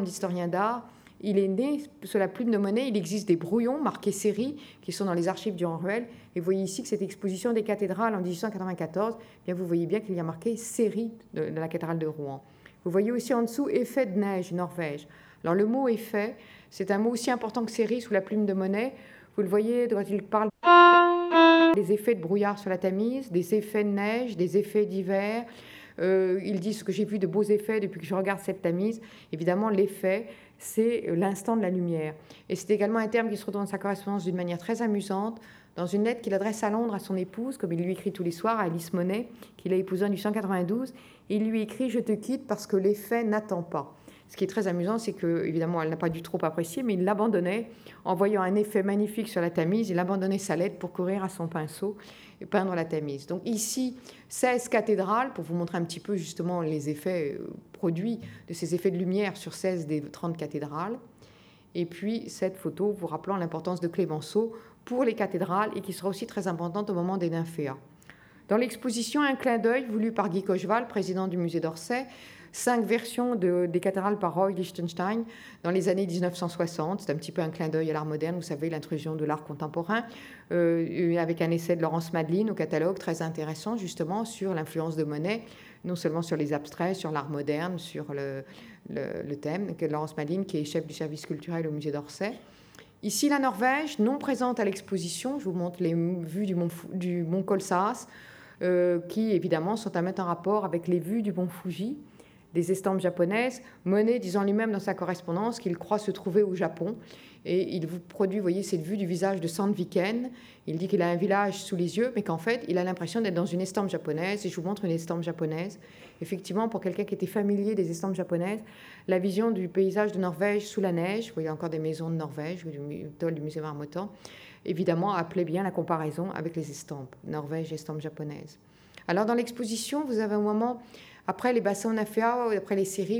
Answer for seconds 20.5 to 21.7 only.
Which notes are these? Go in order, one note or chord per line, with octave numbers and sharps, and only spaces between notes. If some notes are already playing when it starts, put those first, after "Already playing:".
F4
E4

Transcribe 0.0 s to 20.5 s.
d'historien d'art. Il est né sur la plume de monnaie, il existe des brouillons marqués série qui sont dans les archives du Ruel. Et vous voyez ici que cette exposition des cathédrales en 1894, eh bien vous voyez bien qu'il y a marqué série de, de la cathédrale de Rouen. Vous voyez aussi en dessous effet de neige, Norvège. Alors le mot effet, c'est un mot aussi important que série sous la plume de Monet. Vous le voyez quand il parle